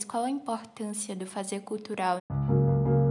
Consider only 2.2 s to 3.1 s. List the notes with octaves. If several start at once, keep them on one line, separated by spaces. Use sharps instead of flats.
C#2
C#3 F#3 A#3
C#2
C#3 F#3 A#3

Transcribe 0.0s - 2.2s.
qual a importância do fazer cultural